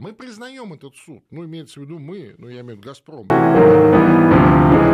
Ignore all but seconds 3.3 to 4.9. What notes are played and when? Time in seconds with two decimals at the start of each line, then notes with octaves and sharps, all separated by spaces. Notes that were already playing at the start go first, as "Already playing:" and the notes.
Already playing: C3 E3 A3 C#4 F#4
3.55 G#2 D#3 F#3 A#3
3.93 G#2 E3 G3 B3
4.31 D2 C3 F3
4.71 C#3 E3 G#3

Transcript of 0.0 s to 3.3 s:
Мы признаем этот суд, ну, имеется в виду мы, ну, я имею в виду «Газпром»,